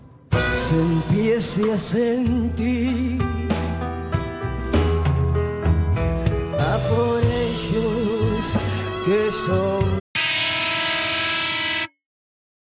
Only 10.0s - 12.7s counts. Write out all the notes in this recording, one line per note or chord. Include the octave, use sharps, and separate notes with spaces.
D#4 E4